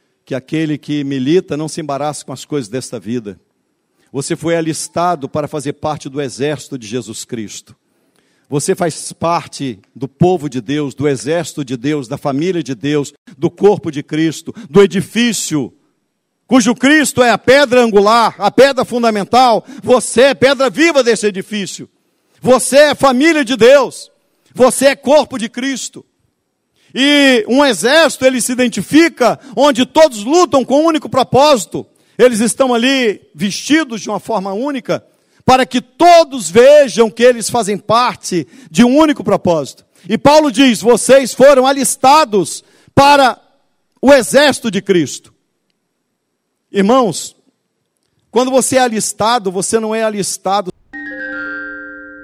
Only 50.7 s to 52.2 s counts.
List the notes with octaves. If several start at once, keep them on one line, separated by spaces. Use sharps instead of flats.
D4 A#6
C5 G#6
G6
D4 F6
G#4 G6